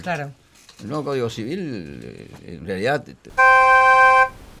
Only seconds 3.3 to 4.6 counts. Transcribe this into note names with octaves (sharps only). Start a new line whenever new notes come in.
C5 G5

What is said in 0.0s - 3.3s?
Claro. El nuevo Código Civil, eh, en realidad,